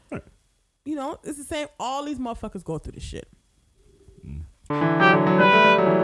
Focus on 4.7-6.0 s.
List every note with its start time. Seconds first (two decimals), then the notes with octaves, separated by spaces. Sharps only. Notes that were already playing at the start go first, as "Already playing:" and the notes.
Already playing: D3
4.81 E3
5.00 F#3 G4
5.13 D3
5.27 F#3
5.39 G3 B4
5.52 A3
5.65 G3
5.78 F#3
5.87 E3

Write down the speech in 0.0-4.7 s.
Right. You know, it's the same. All these motherfuckers go through this shit. Mm.